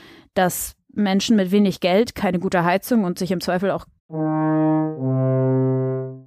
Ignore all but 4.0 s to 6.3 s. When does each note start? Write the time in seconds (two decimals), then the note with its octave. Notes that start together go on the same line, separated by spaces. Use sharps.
4.11 D#3
4.97 C3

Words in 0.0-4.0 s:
dass Menschen mit wenig Geld keine gute Heizung und sich im Zweifel auch